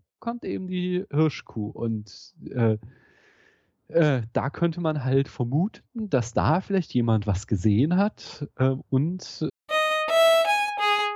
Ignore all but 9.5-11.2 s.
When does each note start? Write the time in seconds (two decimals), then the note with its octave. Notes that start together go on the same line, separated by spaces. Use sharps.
9.70 D#5
10.09 E5
10.46 G#5
10.79 G#4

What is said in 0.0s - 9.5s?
kommt eben die Hirschkuh und äh, äh, da könnte man halt vermuten, dass da vielleicht jemand was gesehen hat äh, und